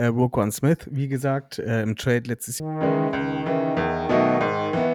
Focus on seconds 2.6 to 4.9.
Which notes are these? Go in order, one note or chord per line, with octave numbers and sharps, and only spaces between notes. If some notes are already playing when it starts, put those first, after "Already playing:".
Already playing: D#3
C#3 E3 G#3
C#2 D#3
C#3 E3
E2
B2 F#3 A3 D#4
G#2
E3 B3